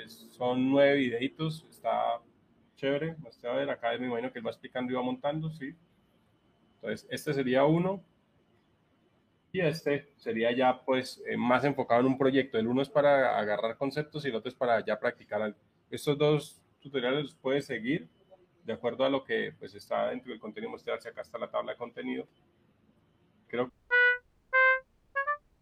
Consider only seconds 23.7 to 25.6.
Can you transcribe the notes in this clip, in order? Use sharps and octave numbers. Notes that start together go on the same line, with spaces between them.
B4
C5
C#5
D5